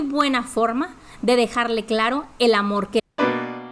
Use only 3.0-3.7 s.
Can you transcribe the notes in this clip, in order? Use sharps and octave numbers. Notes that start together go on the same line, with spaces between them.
B2 A#3 D4 B4 D5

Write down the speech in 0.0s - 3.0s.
buena forma de dejarle claro el amor que